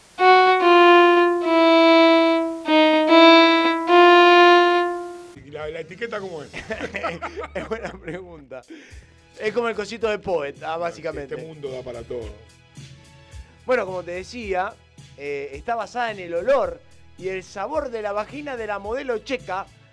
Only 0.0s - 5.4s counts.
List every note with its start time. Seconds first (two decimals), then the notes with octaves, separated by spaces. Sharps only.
0.20 F#4
0.61 F4
1.44 E4
2.67 D#4
3.09 E4
3.90 F4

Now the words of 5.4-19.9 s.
¿Y la, la etiqueta cómo es? es buena pregunta. Es como el cosito de Poet, ah, básicamente. Este mundo da para todo. Bueno, como te decía, eh, está basada en el olor y el sabor de la vagina de la modelo checa